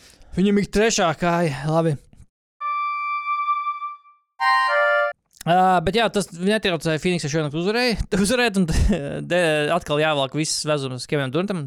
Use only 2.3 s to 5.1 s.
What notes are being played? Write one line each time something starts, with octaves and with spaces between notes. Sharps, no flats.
D6
G5 A#5 C6
D5 F5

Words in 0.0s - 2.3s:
Viņam ir trešā kāja. Labi.